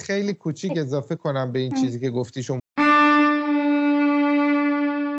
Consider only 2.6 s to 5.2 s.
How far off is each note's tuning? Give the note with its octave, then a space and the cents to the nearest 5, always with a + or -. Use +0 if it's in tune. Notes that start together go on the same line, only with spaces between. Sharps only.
D4 +15
D4 -25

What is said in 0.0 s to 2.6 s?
خیلی کوچیک اضافه کنم به این چیزی که گفتیشون